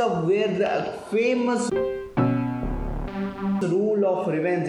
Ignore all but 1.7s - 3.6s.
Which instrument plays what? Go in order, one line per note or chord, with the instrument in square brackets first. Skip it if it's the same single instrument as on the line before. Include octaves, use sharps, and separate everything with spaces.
[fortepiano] G4 C5
B2 C#4 E6
[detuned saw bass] D1
G3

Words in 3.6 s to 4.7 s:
rule of revenge